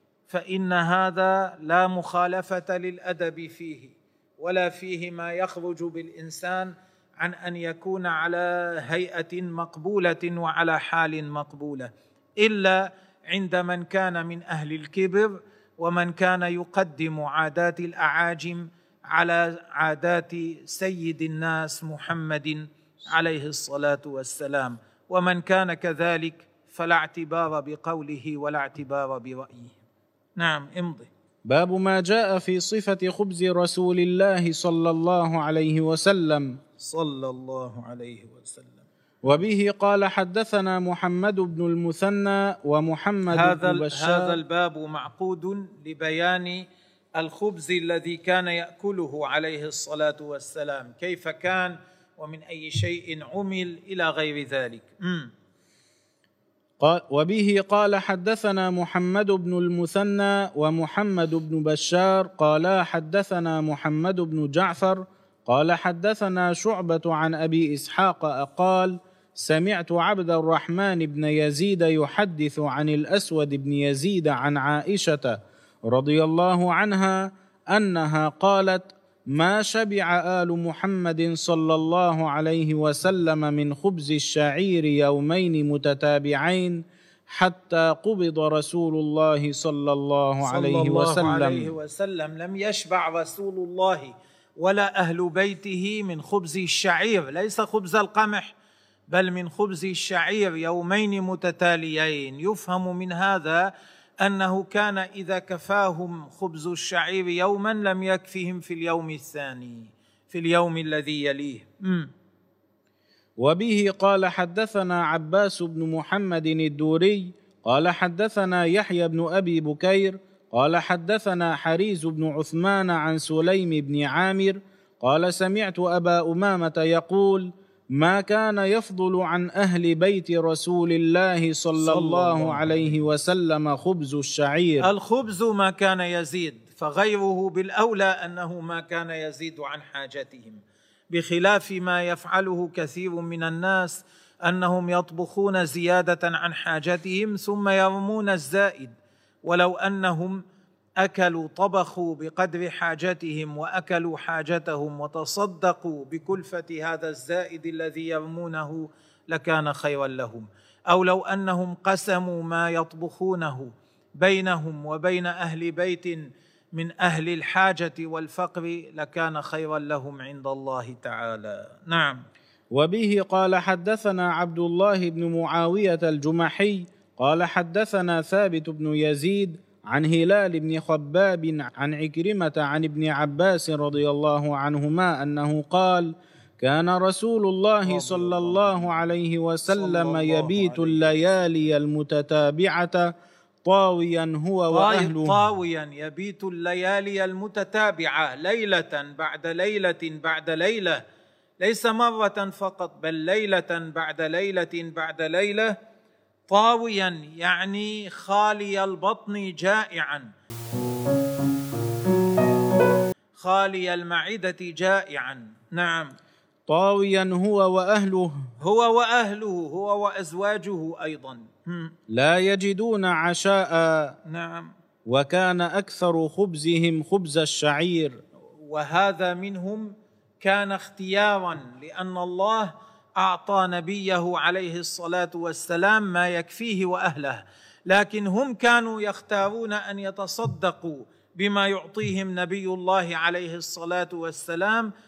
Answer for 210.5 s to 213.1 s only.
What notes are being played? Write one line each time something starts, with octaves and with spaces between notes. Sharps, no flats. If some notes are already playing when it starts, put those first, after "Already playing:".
Already playing: A#2
B2
C#3 C#5
C#3
A#2
F#3
B2 D#5
F#3 C#5
B4
C#5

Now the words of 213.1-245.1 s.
خالي المعدة جائعا. نعم. طاويا هو وأهله. هو وأهله هو وأزواجه أيضا. لا يجدون عشاء. نعم. وكان أكثر خبزهم خبز الشعير. وهذا منهم كان اختيارا لأن الله أعطى نبيه عليه الصلاة والسلام ما يكفيه وأهله. لكن هم كانوا يختارون أن يتصدقوا بما يعطيهم نبي الله عليه الصلاة والسلام